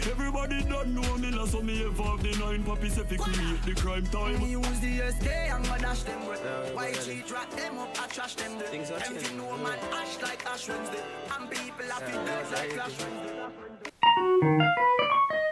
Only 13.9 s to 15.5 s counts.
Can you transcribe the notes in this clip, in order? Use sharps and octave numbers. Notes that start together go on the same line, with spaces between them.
A#5
F#4
D#3
F5
B4
D5
C#6
D#5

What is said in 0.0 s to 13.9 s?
Everybody don't know me last so me ever have the nine Papi say fi create the crime time. Me use the SK and go dash them with White sheet drop them up, I trash them there. Empty no man ash like Ash Wednesday. And people have it dead like Clash Wednesday.